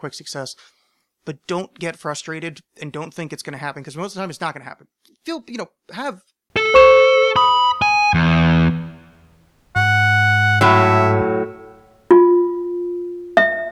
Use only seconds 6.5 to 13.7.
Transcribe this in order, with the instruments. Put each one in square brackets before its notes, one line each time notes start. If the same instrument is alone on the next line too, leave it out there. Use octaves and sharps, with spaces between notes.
[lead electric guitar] A4
[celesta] C5 C#6 E7
[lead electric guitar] B5 [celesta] D#6
[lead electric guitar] G#5
E2
[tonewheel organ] G#2 [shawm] F#5
[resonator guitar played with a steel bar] A2 F#3 [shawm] E5
[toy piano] F4
E5